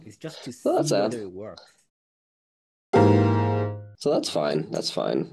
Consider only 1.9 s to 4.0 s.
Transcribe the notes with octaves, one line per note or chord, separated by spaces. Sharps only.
G#2 E3 A#3 E4 G4 F5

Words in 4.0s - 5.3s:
So that's fine. That's fine.